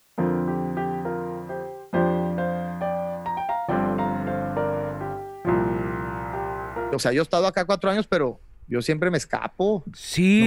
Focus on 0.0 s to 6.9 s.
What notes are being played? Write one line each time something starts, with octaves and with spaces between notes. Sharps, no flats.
F2 D3 F3 C4 F4 A#4
G4
G4
F4 A#4
G4 C5
F2 F3 D4 G4 C5
C5 F5
D5 G5
A#5
G5
F5 A#5
G1 G2 D3 F3 C4 D5 G5
F5 A#5
C5 F5
A#4 D5
G4
C2 A#2 F3
G4
F4 A#4